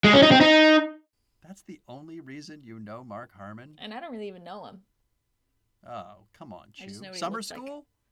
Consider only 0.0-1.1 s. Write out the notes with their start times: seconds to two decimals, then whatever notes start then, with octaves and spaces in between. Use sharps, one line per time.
0.04 G#3
0.13 C#4
0.23 D#4
0.32 C4
0.41 D#4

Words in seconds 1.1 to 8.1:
That's the only reason you know Mark Harmon? And I don't really even know him. Oh, come on, Chu. know what he Summer looks like. School?